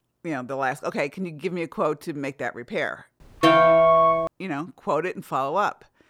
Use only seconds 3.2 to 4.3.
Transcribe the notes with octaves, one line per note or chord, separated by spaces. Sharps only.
E3 F5 G5 C#6